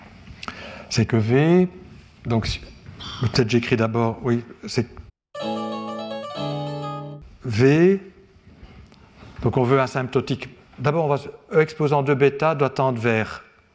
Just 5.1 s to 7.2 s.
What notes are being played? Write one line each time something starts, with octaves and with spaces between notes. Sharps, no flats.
D5
A2 E3 A3 C#4 E5
D5
C#5
D5
E5
C#5
D5
F#5
E2 D3 G#3 D4 E5
F#5
A4
G#4